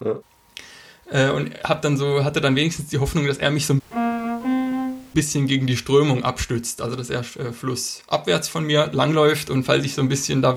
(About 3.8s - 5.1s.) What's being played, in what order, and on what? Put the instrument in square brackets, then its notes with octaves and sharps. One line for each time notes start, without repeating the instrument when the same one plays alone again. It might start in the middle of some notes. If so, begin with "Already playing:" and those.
[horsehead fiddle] A#3
C4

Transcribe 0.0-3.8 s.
Ja. Äh, und hab dann so, hatte dann wenigstens die Hoffnung, dass er mich so ein